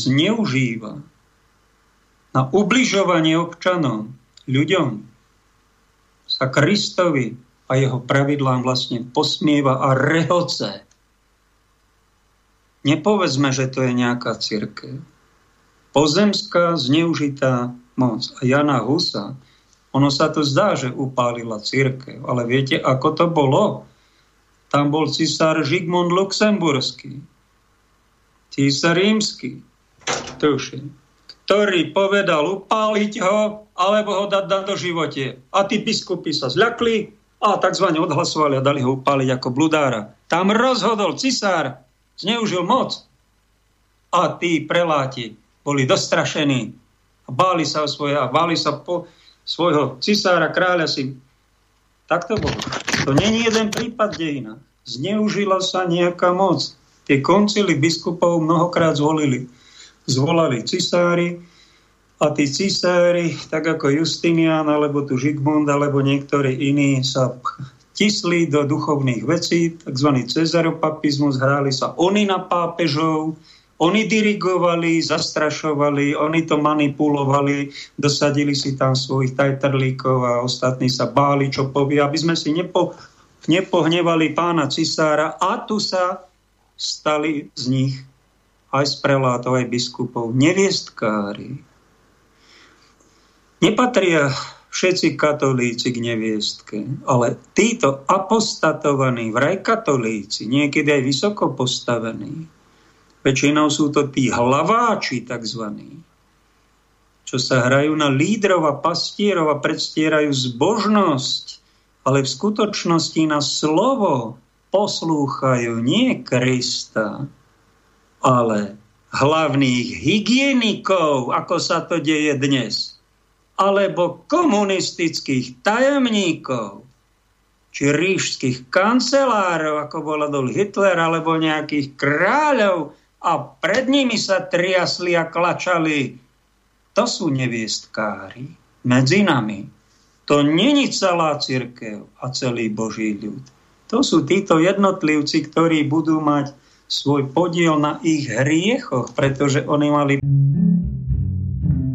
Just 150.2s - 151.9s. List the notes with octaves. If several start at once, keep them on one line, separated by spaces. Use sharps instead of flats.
C#3
F3 G#3
C2
C2 F#2
E1 F2 D3 E3
C3 C4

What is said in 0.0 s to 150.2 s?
zneužíva na ubližovanie občanom, ľuďom, sa Kristovi a jeho pravidlám vlastne posmieva a rehoce. Nepovedzme, že to je nejaká církev pozemská zneužitá moc. A Jana Husa, ono sa to zdá, že upálila církev, ale viete, ako to bolo? Tam bol cisár Žigmund Luxemburský, císar rímsky, tuším, ktorý povedal upáliť ho, alebo ho dať, dať do živote. A tí biskupy sa zľakli a tzv. odhlasovali a dali ho upáliť ako bludára. Tam rozhodol cisár, zneužil moc. A tí preláti boli dostrašení báli sa o svoje báli sa po svojho cisára, kráľa si. Tak to bolo. To není jeden prípad dejina. Zneužila sa nejaká moc. Tie koncily biskupov mnohokrát zvolili. Zvolali cisári a tí cisári, tak ako Justinian, alebo tu Žigmund, alebo niektorí iní sa tisli do duchovných vecí, tzv. cezaropapizmus, hráli sa oni na pápežov, oni dirigovali, zastrašovali, oni to manipulovali, dosadili si tam svojich tajtrlíkov a ostatní sa báli, čo povie, aby sme si nepo, nepohnevali pána cisára a tu sa stali z nich aj z prelátov, aj biskupov, neviestkári. Nepatria všetci katolíci k neviestke, ale títo apostatovaní, vraj katolíci, niekedy aj vysoko postavení, Väčšinou sú to tí hlaváči takzvaní, čo sa hrajú na lídrov a pastierov a predstierajú zbožnosť, ale v skutočnosti na slovo poslúchajú nie Krista, ale hlavných hygienikov, ako sa to deje dnes, alebo komunistických tajemníkov, či ríšských kancelárov, ako bol Adolf Hitler, alebo nejakých kráľov, a pred nimi sa triasli a klačali. To sú neviestkári medzi nami. To není celá církev a celý Boží ľud. To sú títo jednotlivci, ktorí budú mať svoj podiel na ich hriechoch, pretože oni mali